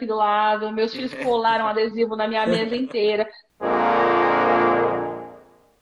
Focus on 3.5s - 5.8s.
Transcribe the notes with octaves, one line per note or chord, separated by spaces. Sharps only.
A#1 F2 A#2 D3 G#3 A#3